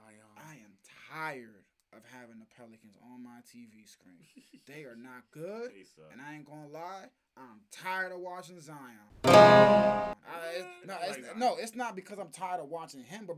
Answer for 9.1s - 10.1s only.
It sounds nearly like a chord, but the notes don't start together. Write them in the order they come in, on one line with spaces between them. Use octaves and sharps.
C3 F3 G3 G#3